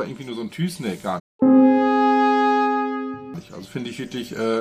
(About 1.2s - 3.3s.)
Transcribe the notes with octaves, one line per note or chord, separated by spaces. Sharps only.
C4 G#4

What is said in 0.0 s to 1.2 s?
irgendwie nur so ein Tüß, nee, gar